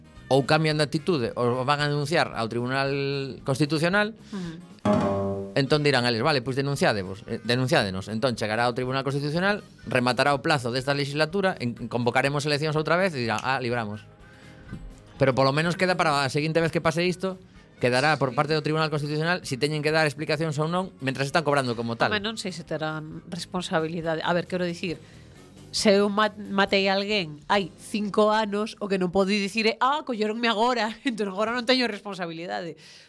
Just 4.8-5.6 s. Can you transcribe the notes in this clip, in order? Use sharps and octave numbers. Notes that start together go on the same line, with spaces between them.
G#2
E2
G2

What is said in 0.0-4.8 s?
ou cambian de actitude ou van a denunciar ao Tribunal Constitucional, uh -huh.